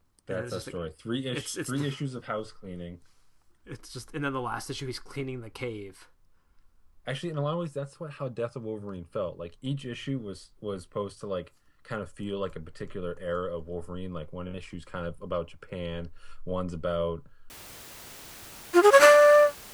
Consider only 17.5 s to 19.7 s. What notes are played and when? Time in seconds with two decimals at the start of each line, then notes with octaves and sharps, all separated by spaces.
18.74 F4
18.83 G#4
18.92 C#5
19.01 D5